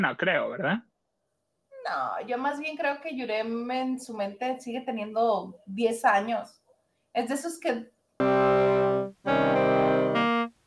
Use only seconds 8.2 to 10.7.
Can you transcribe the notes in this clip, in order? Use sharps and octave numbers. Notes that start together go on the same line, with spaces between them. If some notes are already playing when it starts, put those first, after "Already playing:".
Already playing: C3 G3 C4
C3 D#3 G3 C#4
C4
A#3